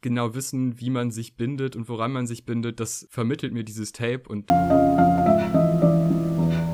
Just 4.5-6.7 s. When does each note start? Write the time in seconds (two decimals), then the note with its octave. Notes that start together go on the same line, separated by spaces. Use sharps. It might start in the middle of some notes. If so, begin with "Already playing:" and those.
Already playing: F2 C#3 F5
4.70 C#3 D#5
4.98 F2 F5
5.18 F5
5.26 G#2 E5
5.54 E3 D#5
5.82 E3 D5
6.10 E3
6.38 E2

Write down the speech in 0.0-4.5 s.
genau wissen, wie man sich bindet und woran man sich bindet, das vermittelt mir dieses Tape und